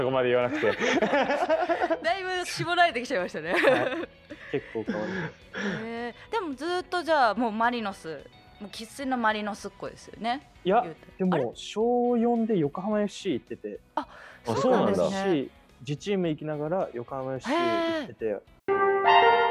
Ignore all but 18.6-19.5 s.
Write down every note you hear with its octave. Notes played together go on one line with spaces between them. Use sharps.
G4
F5 A5 A#5 C6
A#4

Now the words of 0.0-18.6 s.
そこまで言わなくて。だいぶ絞られてきちゃいましたね、はい。結構変わるへーでもずっとじゃあもうマリノスもう生粋のマリノスっ子ですよね。いや でも小4で横浜 FC 行ってて。ああそうなんだですね 自チーム行きながら横浜 FC 行ってて